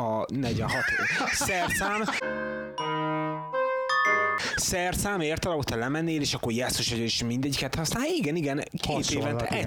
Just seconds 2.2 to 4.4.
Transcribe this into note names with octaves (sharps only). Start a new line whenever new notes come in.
D2 D#4 C5
D#3 B5
C5
C#6 D#6 A6
G2 G#3 D#4 C7